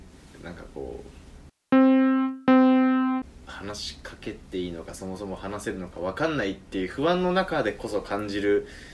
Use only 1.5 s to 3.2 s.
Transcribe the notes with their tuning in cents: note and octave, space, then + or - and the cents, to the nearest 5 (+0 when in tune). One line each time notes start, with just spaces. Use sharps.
C4 +10
C4 -20